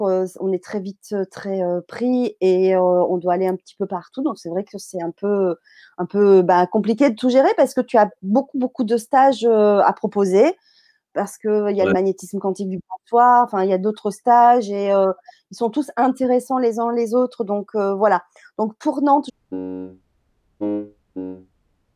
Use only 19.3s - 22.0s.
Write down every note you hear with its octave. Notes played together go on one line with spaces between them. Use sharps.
F#2
G#2
F#2